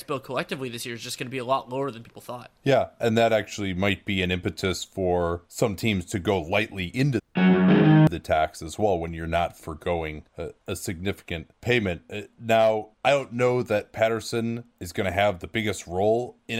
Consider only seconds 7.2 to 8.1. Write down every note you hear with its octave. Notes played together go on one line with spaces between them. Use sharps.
F#2 F#3
F#2
D#3 G#3
D#3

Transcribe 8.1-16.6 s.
the tax as well when you're not foregoing a, a significant payment. Uh, now, I don't know that Patterson is going to have the biggest role in